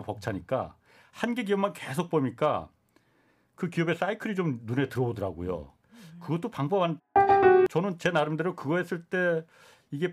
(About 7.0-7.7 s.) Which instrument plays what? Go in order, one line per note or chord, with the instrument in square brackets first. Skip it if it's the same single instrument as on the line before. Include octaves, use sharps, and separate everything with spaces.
[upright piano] G4
G4
F#4